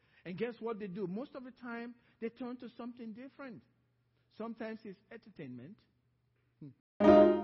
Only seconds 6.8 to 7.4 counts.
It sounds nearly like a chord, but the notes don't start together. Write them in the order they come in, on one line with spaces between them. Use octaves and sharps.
G#3 D#4 F4